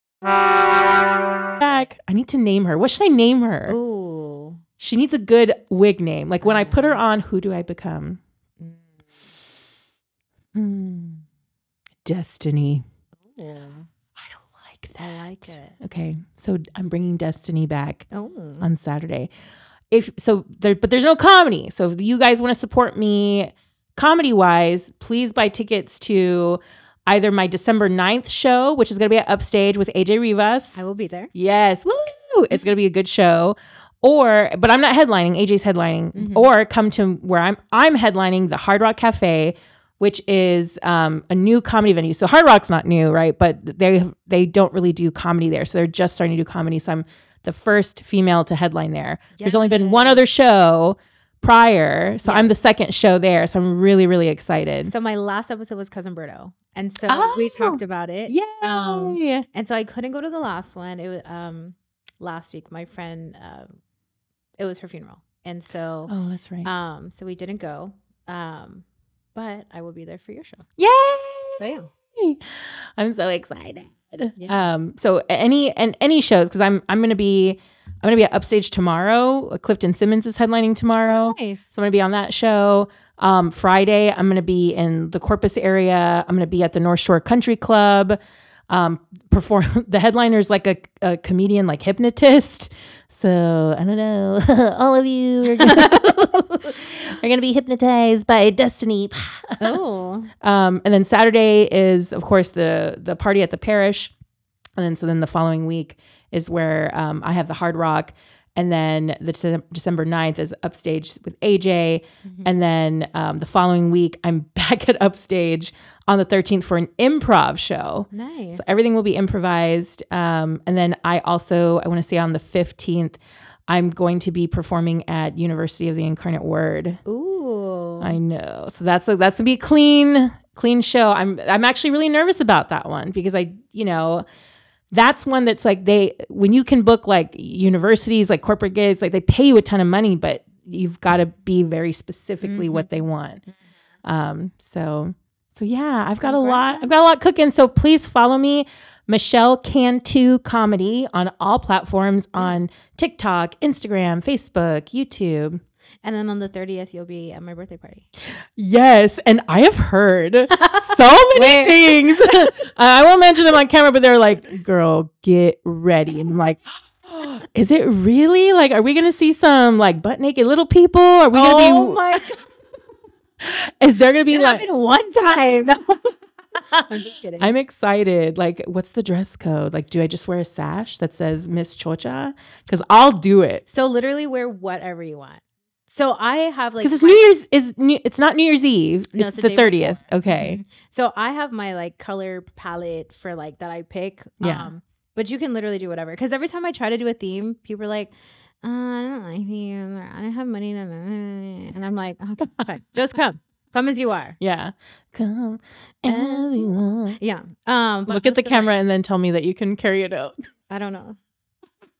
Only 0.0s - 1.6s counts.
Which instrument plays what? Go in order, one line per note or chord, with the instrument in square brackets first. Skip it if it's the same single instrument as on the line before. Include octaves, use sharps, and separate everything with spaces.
[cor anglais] G3 [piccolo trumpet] F#4